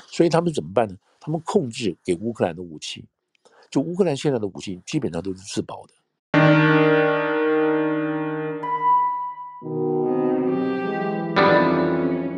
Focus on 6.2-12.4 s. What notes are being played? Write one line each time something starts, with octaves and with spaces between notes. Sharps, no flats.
D#3 D4 A#4
B5
B2 D#3
D#3 C4
F#3 G4
E3 G#3
F2 D#3 G3 B3 C4 D4
C#4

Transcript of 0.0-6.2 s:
所以他们怎么办呢？他们控制给乌克兰的武器，就乌克兰现在的武器基本上都是自保的。